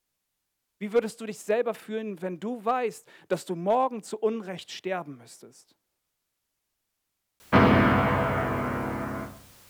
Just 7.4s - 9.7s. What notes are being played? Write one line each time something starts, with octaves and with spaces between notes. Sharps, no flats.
G1 C2 F#2 A2 G#3 B3